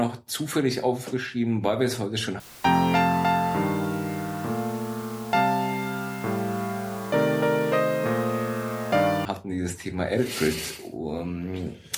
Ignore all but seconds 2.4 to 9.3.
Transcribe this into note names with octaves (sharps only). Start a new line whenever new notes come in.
F2 C3 F3 A3 G5 A#5
F5 A5
F5 A5
G2 D#3 G3
A#2 A3
C3 G3 F5 A5
A2 G3
C3 D#3 A3 A#4 D5
A#4 D5
C5 D#5
A#2 A3
G2 D#3 G3 D5 F5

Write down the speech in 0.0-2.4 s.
noch zufällig aufgeschrieben, weil wir es heute schon